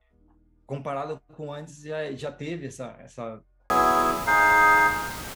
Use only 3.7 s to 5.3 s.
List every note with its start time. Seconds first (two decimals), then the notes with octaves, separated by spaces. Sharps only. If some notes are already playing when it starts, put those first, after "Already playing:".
Already playing: F#3 B3 E4 G#4
4.26 D#4 G#4 C5 F5